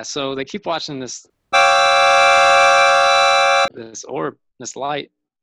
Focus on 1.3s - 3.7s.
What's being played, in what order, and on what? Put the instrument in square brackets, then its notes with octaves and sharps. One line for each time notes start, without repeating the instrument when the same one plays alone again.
[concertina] C#5 F5 G5 D6 E6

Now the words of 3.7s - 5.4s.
this orb, this light,